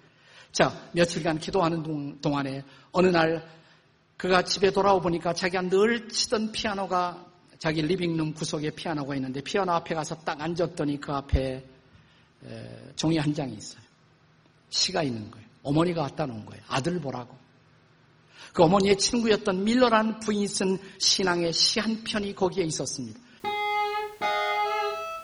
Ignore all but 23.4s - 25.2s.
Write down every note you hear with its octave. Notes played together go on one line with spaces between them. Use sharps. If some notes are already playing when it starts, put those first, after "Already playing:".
G#4
G#4 D#5 F5 F#5
E5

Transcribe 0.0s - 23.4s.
자, 며칠간 기도하는 동안에 어느 날 그가 집에 돌아오 보니까 자기가 늘 치던 피아노가 자기 리빙룸 구석에 피아노가 있는데 피아노 앞에 가서 딱 앉았더니 그 앞에 종이 한 장이 있어요. 시가 있는 거예요. 어머니가 갖다 놓은 거예요. 아들 보라고. 그 어머니의 친구였던 밀러란 부인이 쓴 신앙의 시 한 편이 거기에 있었습니다.